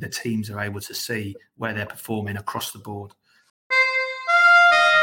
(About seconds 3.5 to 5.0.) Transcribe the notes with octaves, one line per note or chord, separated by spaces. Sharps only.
C5
F5
D#5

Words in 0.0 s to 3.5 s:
The teams are able to see where they're performing across the board,